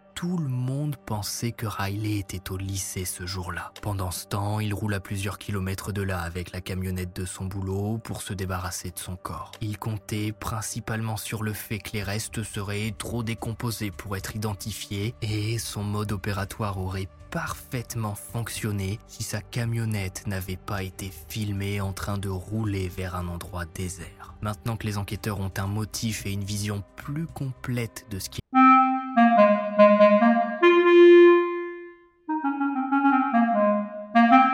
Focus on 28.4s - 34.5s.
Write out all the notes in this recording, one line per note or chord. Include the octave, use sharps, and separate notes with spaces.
C4
A#3
G#3
G#3
G#3
A#3
F4
F4
D#4
C#4
C#4
C4
C#4
C#4
C4
A#3
G#3
A#3
C4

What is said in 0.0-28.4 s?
tout le monde pensait que Riley était au lycée ce jour-là. Pendant ce temps, il roule à plusieurs kilomètres de là avec la camionnette de son boulot pour se débarrasser de son corps. Il comptait principalement sur le fait que les restes seraient trop décomposés pour être identifiés et son mode opératoire aurait parfaitement fonctionné si sa camionnette n'avait pas été filmée en train de rouler vers un endroit désert. Maintenant que les enquêteurs ont un motif et une vision plus complète de ce qui